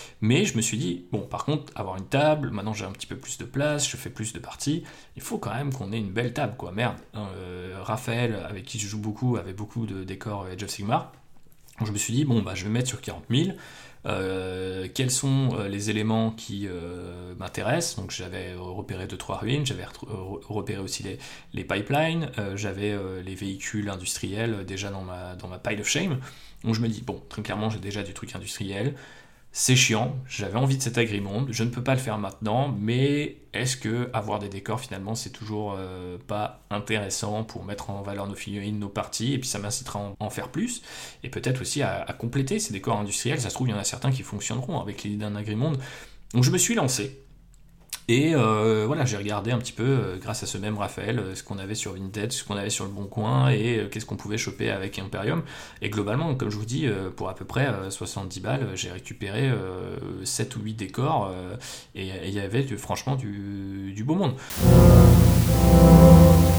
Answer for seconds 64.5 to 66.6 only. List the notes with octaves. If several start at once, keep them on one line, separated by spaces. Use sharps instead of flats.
F1 A#1 F2 B2 E3 F3
C2 F2 E3 C4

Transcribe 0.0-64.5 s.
Mais je me suis dit, bon, par contre, avoir une table, maintenant j'ai un petit peu plus de place, je fais plus de parties, il faut quand même qu'on ait une belle table, quoi. Merde. Hein, Raphaël, avec qui je joue beaucoup, avait beaucoup de décors Age of Sigmar. Je me suis dit, bon, bah je vais mettre sur 40 000. Euh, quels sont euh, les éléments qui euh, m'intéressent? Donc j'avais repéré deux trois ruines, j'avais repéré aussi les, pipelines, j'avais les véhicules industriels déjà dans ma, dans ma pile of shame. Donc je me dis, bon, très clairement j'ai déjà du truc industriel, c'est chiant, j'avais envie de cet agrimonde, je ne peux pas le faire maintenant, mais est-ce que avoir des décors finalement c'est toujours euh, pas intéressant pour mettre en valeur nos figurines, nos parties, et puis ça m'incitera à en faire plus, et peut-être aussi à, compléter ces décors industriels, ça se trouve il y en a certains qui fonctionneront avec l'idée d'un agrimonde. Donc je me suis lancé, et euh, voilà, j'ai regardé un petit peu, euh, grâce à ce même Raphaël, euh, ce qu'on avait sur Vinted, ce qu'on avait sur le Bon Coin et qu'est-ce qu'on pouvait choper avec Imperium. Et globalement, comme je vous dis, pour à peu près 70 balles, j'ai récupéré 7 ou 8 décors et il y avait franchement du, du beau monde.